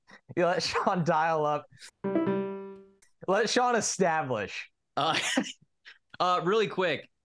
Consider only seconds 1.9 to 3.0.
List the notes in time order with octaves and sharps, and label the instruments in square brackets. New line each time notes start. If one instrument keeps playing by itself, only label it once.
[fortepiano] G3
E4
G3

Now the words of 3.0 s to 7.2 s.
Let Sean establish. Uh, uh, really quick.